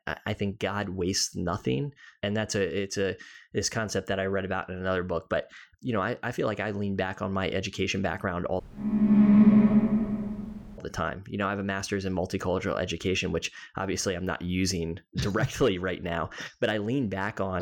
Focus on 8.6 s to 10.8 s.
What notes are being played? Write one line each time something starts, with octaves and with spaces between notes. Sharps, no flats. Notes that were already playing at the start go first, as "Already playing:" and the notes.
A#2 C#3 F#3 G#3 A3